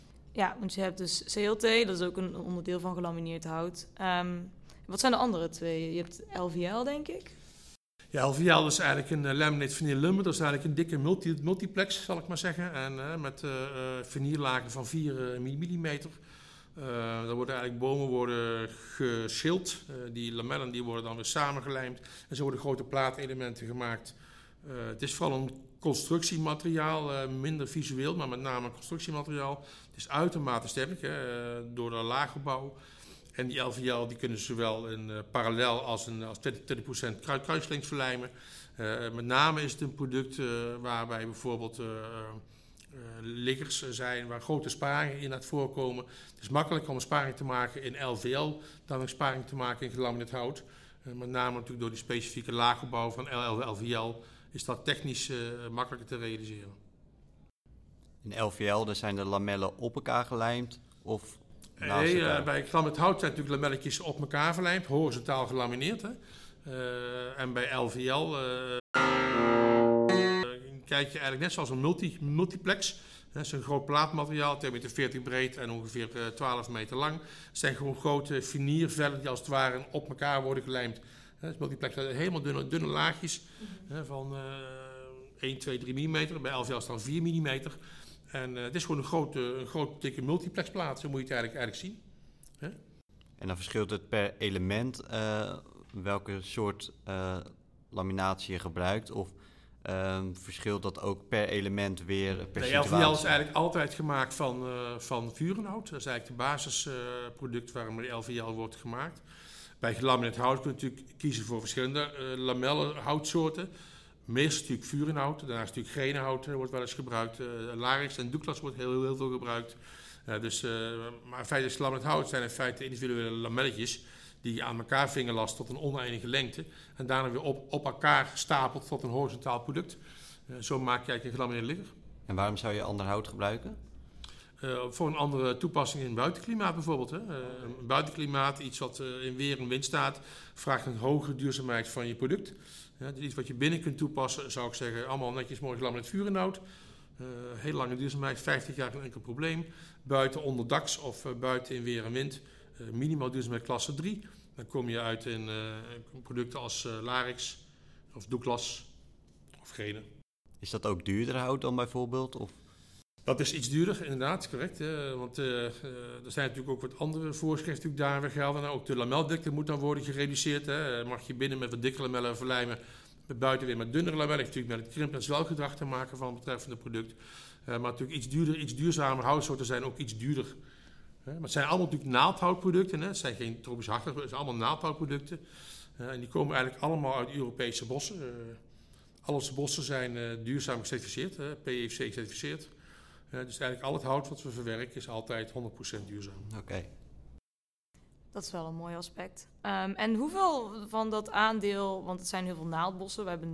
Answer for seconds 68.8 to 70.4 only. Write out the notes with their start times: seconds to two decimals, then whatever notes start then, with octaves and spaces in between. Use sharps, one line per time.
68.94 D#2 C3 F6
69.33 A#2
70.09 F#3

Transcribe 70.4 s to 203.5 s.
kijk je eigenlijk net zoals een multi, multiplex. Dat is een groot plaatmateriaal, 2,40 meter 40 breed en ongeveer 12 meter lang. Het zijn gewoon grote viniervellen die als het ware op elkaar worden gelijmd. Dat is multiplex, helemaal dunne, dunne laagjes van 1, 2, 3 mm. Bij LVL staan 4 mm. En het is gewoon een grote, een grote dikke multiplexplaat, zo moet je het eigenlijk, eigenlijk zien. En dan verschilt het per element uh, welke soort uh, laminatie je gebruikt? Of uh, verschilt dat ook per element weer per De situatie? LVL is eigenlijk altijd gemaakt van, van vurenhout. Dat is eigenlijk het basisproduct waarom de LVL wordt gemaakt. Bij gelamineerd hout kun je natuurlijk kiezen voor verschillende lamellen Meest natuurlijk vurenhout, daarnaast natuurlijk grenenhout wordt wel eens gebruikt. Larix en Douglas wordt heel, veel gebruikt. Uh, dus, uh, maar in feite, slam hout zijn in feite individuele lamelletjes die aan elkaar vingerlast tot een oneindige lengte en daarna weer op, op elkaar stapelt tot een horizontaal product. Uh, zo maak je eigenlijk een gelamineerde ligger. En waarom zou je ander hout gebruiken? Voor een andere toepassing in buitenklimaat bijvoorbeeld. Hè. een buitenklimaat, iets wat in weer en wind staat, vraagt een hogere duurzaamheid van je product. dus iets wat je binnen kunt toepassen, zou ik zeggen, allemaal netjes mooi gelamineerd vurenhout. Uh, heel lange duurzaamheid, 50 jaar geen enkel probleem. Buiten onderdaks of buiten in weer en wind. Minimaal duurzaamheid klasse 3. Dan kom je uit in producten als Larix of Douglas of Gene. Is dat ook duurder hout dan bijvoorbeeld? Of? Dat is iets duurder, inderdaad, correct. want er zijn natuurlijk ook wat andere voorschriften daar weer gelden. Nou, ook de lameldikte moet dan worden gereduceerd. Hè. Mag je binnen met wat dikke lamellen verlijmen buiten weer met dunnere lamellen. natuurlijk met het krimp- en zwelgedrag te maken van het betreffende product. Maar natuurlijk iets duurder, iets duurzamer houtsoorten zijn ook iets duurder. Uh, maar het zijn allemaal natuurlijk naaldhoutproducten. Hè. Het zijn geen tropisch hartig, het zijn allemaal naaldhoutproducten. En die komen eigenlijk allemaal uit Europese bossen. al onze bossen zijn duurzaam gecertificeerd, PEFC gecertificeerd. Dus eigenlijk al het hout wat we verwerken is altijd 100% duurzaam. Oké. Okay. Dat is wel een mooi aspect. Um, en hoeveel van dat aandeel, want het zijn heel veel naaldbossen, we hebben in